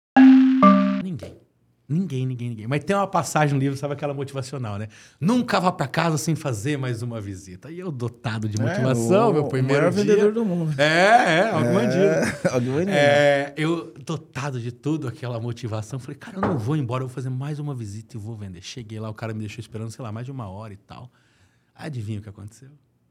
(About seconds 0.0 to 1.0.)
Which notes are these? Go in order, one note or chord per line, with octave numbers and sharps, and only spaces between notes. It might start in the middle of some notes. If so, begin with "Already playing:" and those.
C4
G3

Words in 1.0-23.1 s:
ninguém. Ninguém, ninguém, ninguém. Mas tem uma passagem no livro, sabe aquela motivacional, né? Nunca vá para casa sem fazer mais uma visita. E eu, dotado de motivação, É, o- meu o primeiro maior dia... vendedor do mundo. É, é, bandido. É, algo bandido. É, eu, dotado de tudo, aquela motivação, falei, cara, eu não vou embora, eu vou fazer mais uma visita e vou vender. Cheguei lá, o cara me deixou esperando, sei lá, mais de uma hora e tal. Adivinha o que aconteceu?